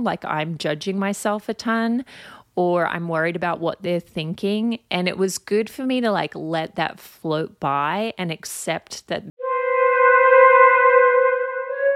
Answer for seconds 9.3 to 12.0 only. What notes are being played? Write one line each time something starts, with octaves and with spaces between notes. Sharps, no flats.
B4 C5
C#5